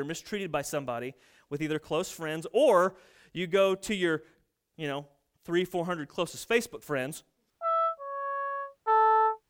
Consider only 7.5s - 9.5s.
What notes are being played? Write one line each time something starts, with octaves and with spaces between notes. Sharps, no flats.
E5
C#5
A4